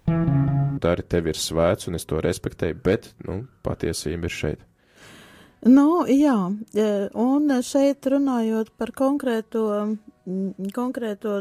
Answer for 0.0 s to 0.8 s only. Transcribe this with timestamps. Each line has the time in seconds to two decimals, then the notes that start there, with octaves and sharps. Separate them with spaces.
0.08 E3
0.27 C#3
0.48 C#3